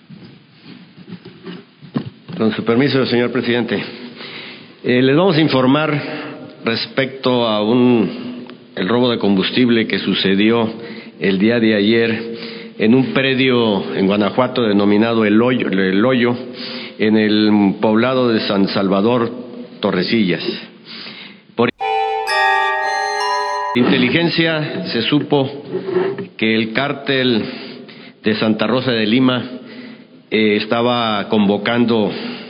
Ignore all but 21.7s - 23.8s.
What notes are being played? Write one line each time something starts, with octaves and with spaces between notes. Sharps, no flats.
A4 B4 G5 D7
G4 G#4 D#5 A5 D6 G#6 A#6
G#4 D5 G5 C7
B5